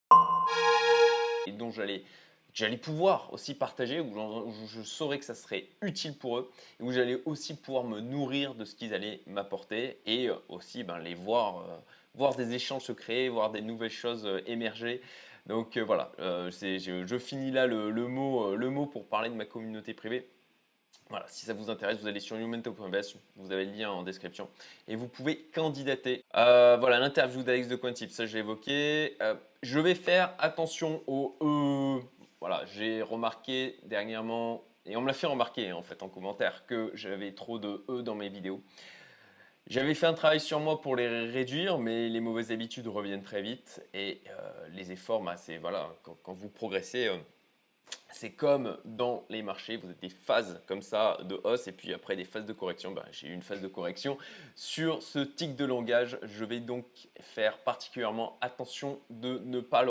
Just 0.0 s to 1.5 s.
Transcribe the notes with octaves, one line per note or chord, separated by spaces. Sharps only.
C6
A#4 G#5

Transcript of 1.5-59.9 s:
et dont j'allais j'allais pouvoir aussi partager, où je saurais que ça serait utile pour eux, et où j'allais aussi pouvoir me nourrir de ce qu'ils allaient m'apporter, et euh, aussi ben, les voir, euh, voir des échanges se créer, voir des nouvelles choses euh, émerger. Donc voilà, je, finis là le, mot, le mot pour parler de ma communauté privée. Voilà, si ça vous intéresse, vous allez sur youmento.bs, vous avez le lien en description et vous pouvez candidater. Voilà, l'interview d'Alex de Quantip, ça je l'ai évoqué. Je vais faire attention au E. Voilà, j'ai remarqué dernièrement, et on me l'a fait remarquer en fait en commentaire, que j'avais trop de E dans mes vidéos. J'avais fait un travail sur moi pour les réduire, mais les mauvaises habitudes reviennent très vite et euh, les efforts, bah, voilà, quand, vous progressez, c'est comme dans les marchés, vous avez des phases comme ça de hausse et puis après des phases de correction. Ben, j'ai eu une phase de correction sur ce tic de langage. Je vais donc faire particulièrement attention de ne pas le